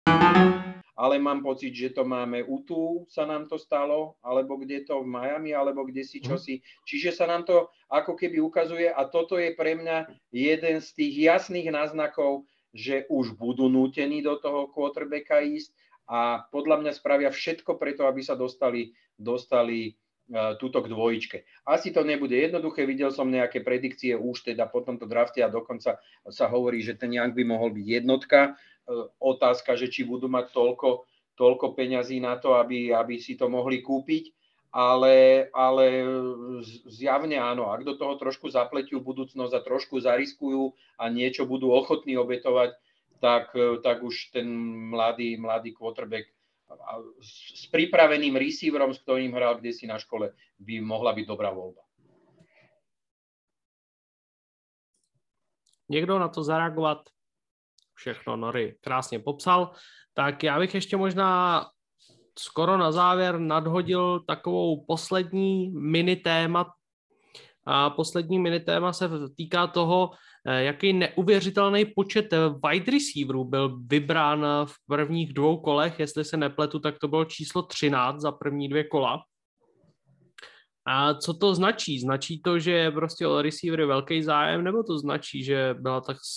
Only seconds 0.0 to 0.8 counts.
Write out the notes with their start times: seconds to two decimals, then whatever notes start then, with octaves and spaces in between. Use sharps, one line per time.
0.07 E3
0.21 F3
0.35 F#3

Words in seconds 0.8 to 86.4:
ale mám pocit, že to máme u tu sa nám to stalo, alebo kde to v Miami, alebo kde si mhm. si. Čiže sa nám to ako keby ukazuje a toto je pre mňa jeden z tých jasných náznakov, že už budú nútení do toho quarterbacka ísť a podľa mňa spravia všetko preto, aby sa dostali, dostali túto k dvojičke. Asi to nebude jednoduché, videl som nejaké predikcie už teda po tomto drafte a dokonca sa hovorí, že ten Young by mohol byť jednotka. E, otázka, že či budú mať toľko, toľko peňazí na to, aby, aby si to mohli kúpiť, ale, ale zjavne áno, ak do toho trošku zapletiu budúcnosť a trošku zariskujú a niečo budú ochotní obetovať, tak, tak už ten mladý, mladý quarterback s pripraveným receiverom, s ktorým hral kde si na škole, by mohla byť dobrá voľba. Někdo na to zareagovat? Všechno Nory krásně popsal. Tak já bych ještě možná skoro na závěr nadhodil takovou poslední mini téma. A poslední mini téma se týká toho, jaký neuvěřitelný počet eh, wide receiverů byl vybrán eh, v prvních dvou kolech, jestli se nepletu, tak to bylo číslo 13 za první dvě kola. A co to značí? Značí to, že je prostě o receivery velký zájem, nebo to značí, že byla tak